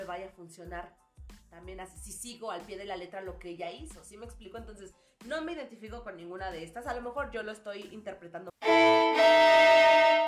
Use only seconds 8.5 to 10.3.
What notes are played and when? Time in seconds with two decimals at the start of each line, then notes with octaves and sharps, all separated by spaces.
8.62 E4 A4
9.13 D#4 E5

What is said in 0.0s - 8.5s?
vaya a funcionar también así, si sigo al pie de la letra lo que ella hizo, ¿sí me explico? Entonces, no me identifico con ninguna de estas, a lo mejor yo lo estoy interpretando